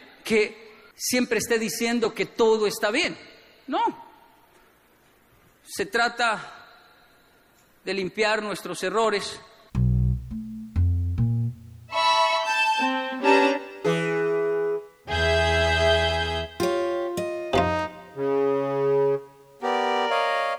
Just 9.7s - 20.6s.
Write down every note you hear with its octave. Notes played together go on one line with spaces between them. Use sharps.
B1
A3
F2
A#2
E5 A5 B5 C#6
A5 G6
C4
C#4 D4 G4 B4 A5 A#5
E3 G#4
E2 G#4 E5 G6
F4 G4 C#5
D#5
C3 F3 D#4 F4
C#3
B3 G4 A#4 D5
C#5 D#5 F5